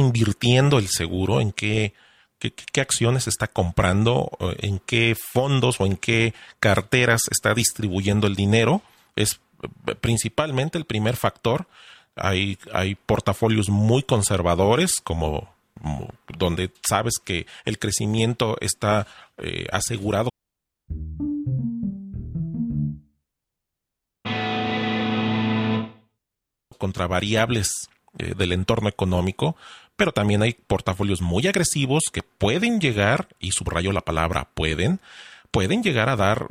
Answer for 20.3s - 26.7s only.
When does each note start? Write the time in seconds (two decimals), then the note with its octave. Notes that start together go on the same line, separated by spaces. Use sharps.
20.90 D#2
21.20 D4
21.46 C3
21.59 A#3
21.83 G3
22.13 D#1
22.35 E3
22.54 A#3
22.70 D2
24.26 A2 B3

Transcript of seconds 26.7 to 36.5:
contra variables del entorno económico, pero también hay portafolios muy agresivos que pueden llegar, y subrayo la palabra pueden, pueden llegar a dar